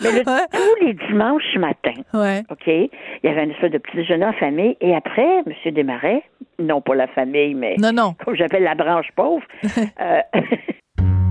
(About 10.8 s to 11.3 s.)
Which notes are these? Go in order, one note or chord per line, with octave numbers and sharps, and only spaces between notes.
F#2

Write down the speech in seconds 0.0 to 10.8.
Mais le- Ouais. tous les dimanches matin. OK, il y avait une espèce de petit déjeuner en famille. Et après, M. Desmarais, non pas la famille, mais Non, non. comme j'appelle la branche pauvre, euh,